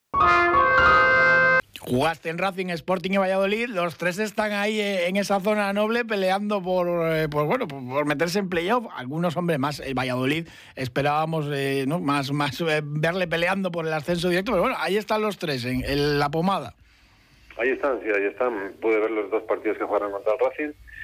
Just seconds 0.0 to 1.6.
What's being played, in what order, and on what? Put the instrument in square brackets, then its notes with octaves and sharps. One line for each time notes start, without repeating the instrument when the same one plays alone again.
[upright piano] C#6
[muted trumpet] F4 [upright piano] D#6
[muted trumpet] C5 [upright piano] C#6
[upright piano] F6
D#6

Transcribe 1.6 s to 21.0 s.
Jugaste en Racing, Sporting y Valladolid, los tres están ahí eh, en esa zona noble peleando por, eh, por bueno, por meterse en playoff. Algunos, hombre, más el Valladolid esperábamos eh, ¿no? más, más verle peleando por el ascenso directo, pero bueno, ahí están los tres en, la pomada. Ahí están, sí, ahí están. Pude ver los dos partidos que jugaron contra el Racing